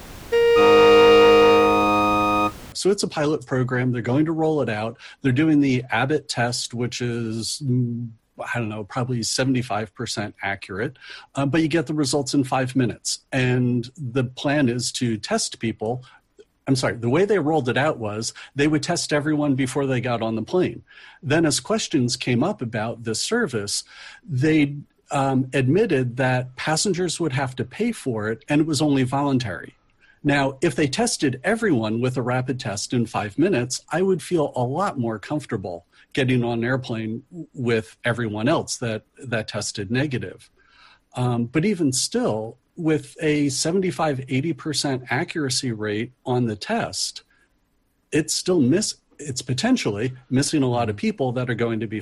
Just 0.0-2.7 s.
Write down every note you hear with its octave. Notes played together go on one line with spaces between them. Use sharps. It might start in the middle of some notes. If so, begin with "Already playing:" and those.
A#4
G#2 D#6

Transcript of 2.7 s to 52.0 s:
So it's a pilot program. They're going to roll it out. They're doing the Abbott test, which is. mm, I don't know, probably 75% accurate, uh, but you get the results in five minutes. And the plan is to test people I'm sorry, the way they rolled it out was they would test everyone before they got on the plane. Then, as questions came up about this service, they um, admitted that passengers would have to pay for it and it was only voluntary. Now, if they tested everyone with a rapid test in five minutes, I would feel a lot more comfortable getting on an airplane with everyone else that, that tested negative. Um, but even still, with a 75 80% accuracy rate on the test, it's still miss it's potentially missing a lot of people that are going to be